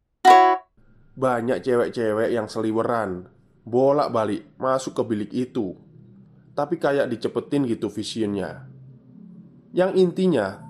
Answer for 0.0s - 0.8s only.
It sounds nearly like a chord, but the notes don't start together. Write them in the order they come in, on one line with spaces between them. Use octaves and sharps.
F#4 E4 C#5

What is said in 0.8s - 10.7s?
Banyak cewek-cewek yang seliweran Bolak-balik masuk ke bilik itu. Tapi kayak dicepetin gitu visionnya. Yang intinya